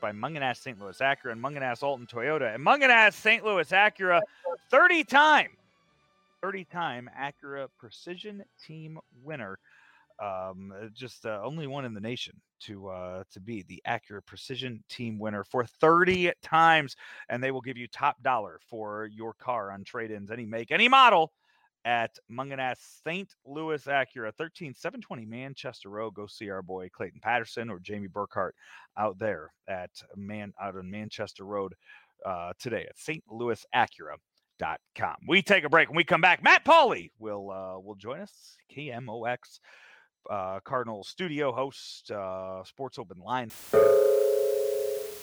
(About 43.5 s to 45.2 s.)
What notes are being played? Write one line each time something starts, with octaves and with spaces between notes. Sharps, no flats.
G#4 A4 C5 C#5 E5